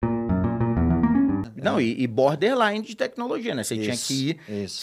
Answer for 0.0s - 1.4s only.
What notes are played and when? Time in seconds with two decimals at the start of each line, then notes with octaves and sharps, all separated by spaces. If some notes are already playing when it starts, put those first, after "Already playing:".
0.03 A#2
0.29 F#2
0.44 A#2
0.61 A#2
0.77 E2
0.90 E2
1.03 A#3
1.15 C#4
1.29 G2